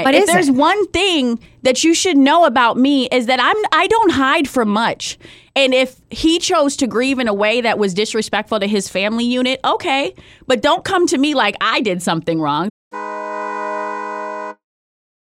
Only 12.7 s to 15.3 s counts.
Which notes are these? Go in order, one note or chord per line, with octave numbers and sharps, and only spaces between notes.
G#3 D#4 B4